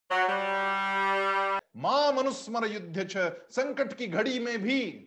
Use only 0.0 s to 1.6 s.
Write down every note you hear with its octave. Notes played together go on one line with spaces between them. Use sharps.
F#3
G3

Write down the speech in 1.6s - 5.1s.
माँ मनुस्मर युद्ध संकट की घड़ी में भी